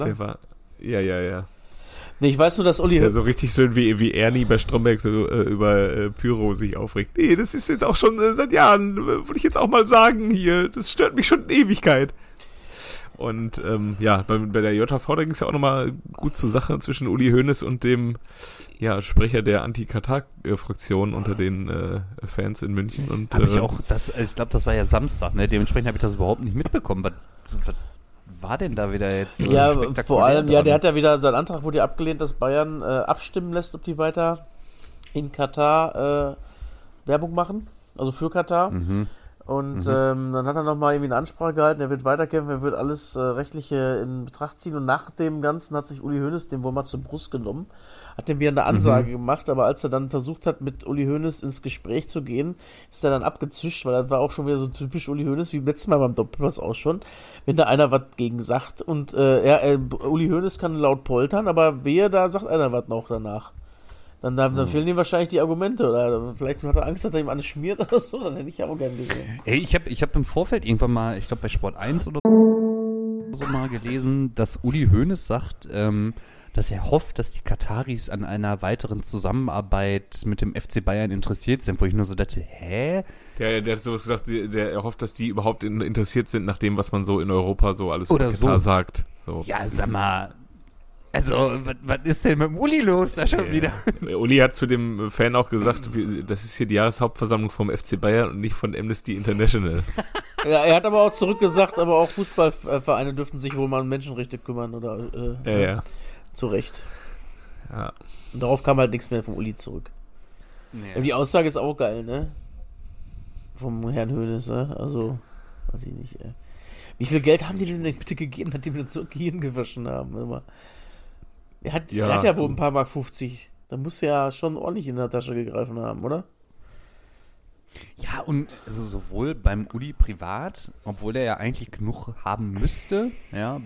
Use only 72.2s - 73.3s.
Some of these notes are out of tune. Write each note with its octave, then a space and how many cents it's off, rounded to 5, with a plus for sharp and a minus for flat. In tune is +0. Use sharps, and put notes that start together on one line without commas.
A3 +20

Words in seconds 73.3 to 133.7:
so mal gelesen, dass Uli Hoeneß sagt, ähm, dass er hofft, dass die Kataris an einer weiteren Zusammenarbeit mit dem FC Bayern interessiert sind, wo ich nur so dachte, hä? der, der hat sowas gesagt, der, der erhofft, dass die überhaupt in, interessiert sind nach dem, was man so in Europa so alles Oder über so. Katar sagt. So. Ja, sag mal, also, was, was ist denn mit dem Uli los da schon wieder? Uli hat zu dem Fan auch gesagt, das ist hier die Jahreshauptversammlung vom FC Bayern und nicht von Amnesty International. Ja, er hat aber auch zurückgesagt, aber auch Fußballvereine dürften sich wohl mal um Menschenrechte kümmern oder äh, Ja, ja. zu Recht. ja. Und darauf kam halt nichts mehr vom Uli zurück. Aber die Aussage ist auch geil, ne? Vom Herrn Hönes, ne? Also, weiß ich nicht, ey. Wie viel Geld haben die denn bitte gegeben, nachdem wir so Gehirn gewaschen haben? Mal. Er hat, Ja. er hat ja wohl ein paar Mark 50. Da muss er ja schon ordentlich in der Tasche gegriffen haben, oder? Ja, und also sowohl beim Uli privat, obwohl der ja eigentlich genug haben müsste, ja,